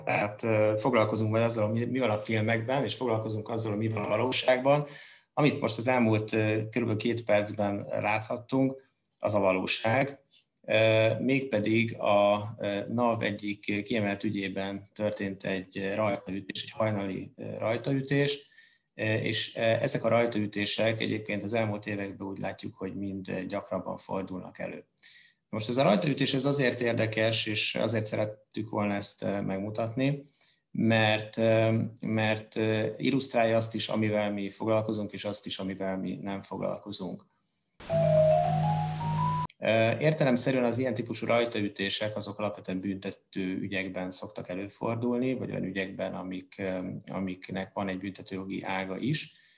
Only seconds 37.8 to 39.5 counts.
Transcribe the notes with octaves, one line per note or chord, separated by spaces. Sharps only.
G2 D#3 G#3 E5
D#5
D#5
F5
G2 D#3 G#3 F#5
G#5
G2 D#3 G#3 A#5
B5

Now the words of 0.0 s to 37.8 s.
Tehát foglalkozunk majd azzal, mi van a filmekben, és foglalkozunk azzal, mi van a valóságban. Amit most az elmúlt kb. két percben láthattunk, az a valóság. Mégpedig a NAV egyik kiemelt ügyében történt egy rajtaütés, egy hajnali rajtaütés, és ezek a rajtaütések egyébként az elmúlt években úgy látjuk, hogy mind gyakrabban fordulnak elő. Most ez a rajtaütés ez azért érdekes, és azért szerettük volna ezt megmutatni, mert, mert illusztrálja azt is, amivel mi foglalkozunk, és azt is, amivel mi nem foglalkozunk.